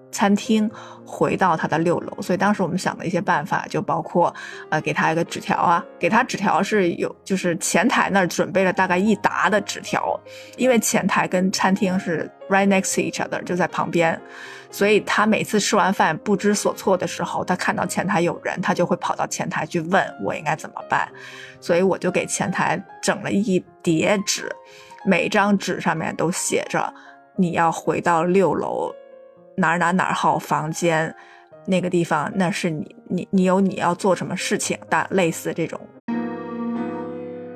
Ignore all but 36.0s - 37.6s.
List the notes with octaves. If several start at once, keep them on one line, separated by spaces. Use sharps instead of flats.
G#2 F3 A#3 B3
G#2 F3 B3